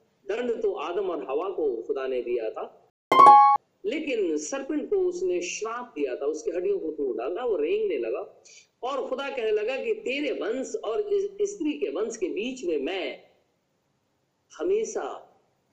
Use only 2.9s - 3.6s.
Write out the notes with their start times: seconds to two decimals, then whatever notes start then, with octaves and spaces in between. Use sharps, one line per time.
3.12 C6
3.19 C#6
3.26 G#5